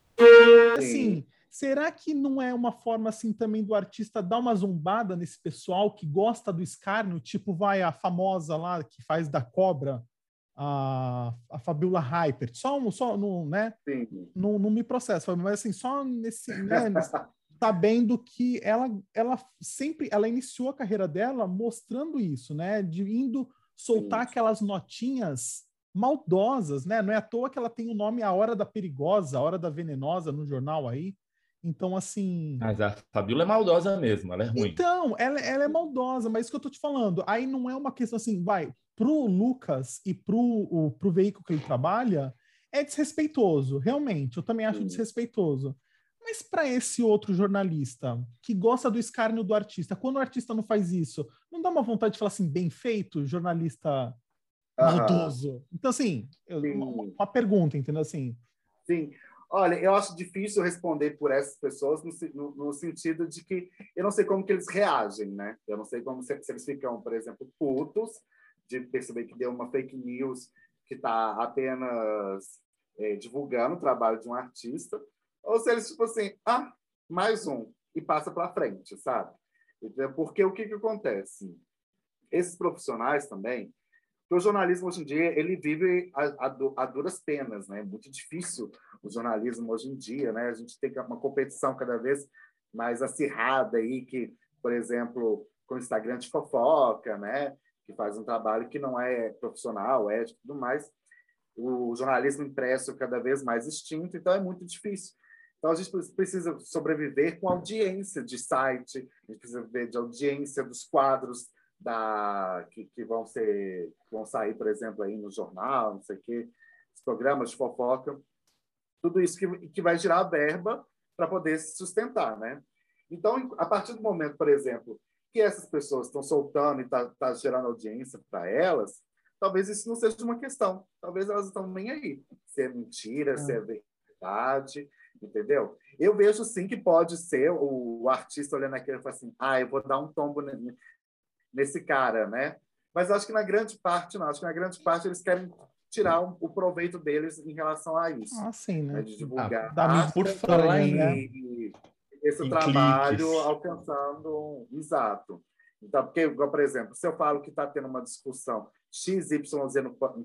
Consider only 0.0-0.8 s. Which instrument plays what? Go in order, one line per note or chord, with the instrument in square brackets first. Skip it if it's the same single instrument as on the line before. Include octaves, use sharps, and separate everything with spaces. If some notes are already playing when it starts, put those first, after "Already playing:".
[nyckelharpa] A#3 [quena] A#4